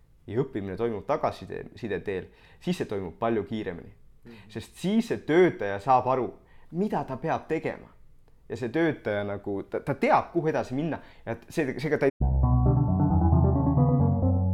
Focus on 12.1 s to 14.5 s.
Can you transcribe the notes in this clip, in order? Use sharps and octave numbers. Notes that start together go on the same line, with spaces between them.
C2
B2
D3 G3
D3
F#2
D3
E2 D#3
E3
C3 F3
G3
D#2 C#4
C#4
C#3 B3
B3
F#2 A#3
F#2 C4